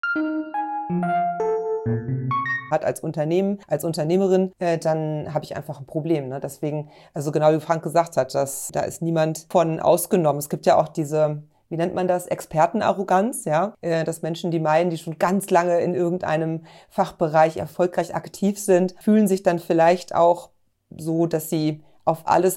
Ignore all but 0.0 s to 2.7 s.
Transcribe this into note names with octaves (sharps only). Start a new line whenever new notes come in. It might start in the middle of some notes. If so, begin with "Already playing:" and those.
F6
D#4
G#5
F3
F5
A4
A#2
C3
C#6
A#6